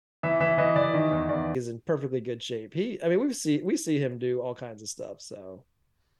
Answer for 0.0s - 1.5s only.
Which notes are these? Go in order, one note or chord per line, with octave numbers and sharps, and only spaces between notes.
E3 E5
E3 E5
E3 D#5
E3 D5
D#3 D#5
E2
E2 D5